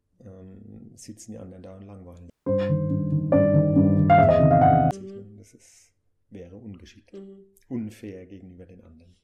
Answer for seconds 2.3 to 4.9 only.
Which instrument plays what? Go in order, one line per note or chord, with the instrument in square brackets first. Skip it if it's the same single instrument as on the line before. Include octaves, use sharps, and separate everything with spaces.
[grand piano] G2 C5
D#3
G2
D#3
G2 D5
D#3
G2
D#3
F5
E2 E5
D#5
C3 D#3
F5
E2 F#5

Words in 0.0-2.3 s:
ähm, sitzen die anderen da und langweilen mhm.